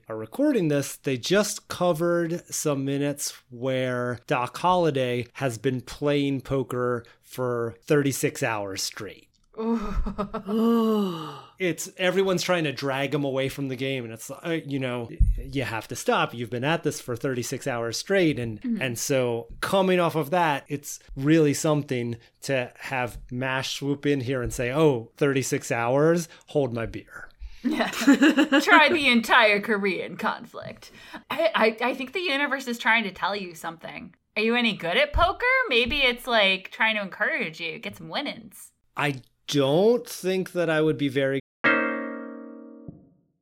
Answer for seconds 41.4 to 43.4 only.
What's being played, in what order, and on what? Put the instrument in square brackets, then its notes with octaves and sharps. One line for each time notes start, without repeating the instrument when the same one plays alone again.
[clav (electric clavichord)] A#3 C#4 D#4 C5